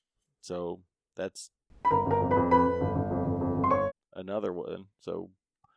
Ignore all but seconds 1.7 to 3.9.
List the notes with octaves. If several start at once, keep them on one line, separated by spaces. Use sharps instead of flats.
B5
G1 A#4 A#5
G1 A#4 A#5
F2
B4 B5
F2
F2 B4 B5
F2
G1
G1
F2
G1
F2
G1
C6
C#5 C#6